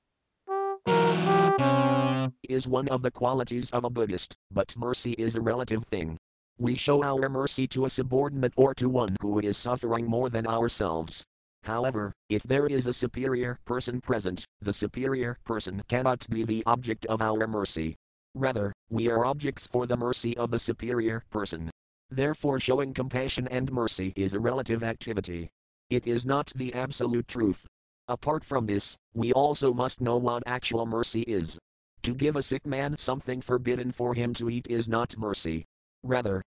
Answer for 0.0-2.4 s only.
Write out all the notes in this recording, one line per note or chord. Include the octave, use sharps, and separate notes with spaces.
G4
E3 F#3 A#4
G4
C3 C#4